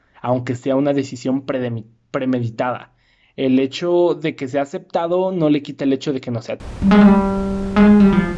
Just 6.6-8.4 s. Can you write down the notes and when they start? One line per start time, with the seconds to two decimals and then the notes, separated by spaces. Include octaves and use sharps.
6.82 G3
6.91 G#3
7.01 G3
7.76 G#3
8.00 G3
8.12 F3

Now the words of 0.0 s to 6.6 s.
aunque sea una decisión premeditada. El hecho de que sea aceptado no le quita el hecho de que no sea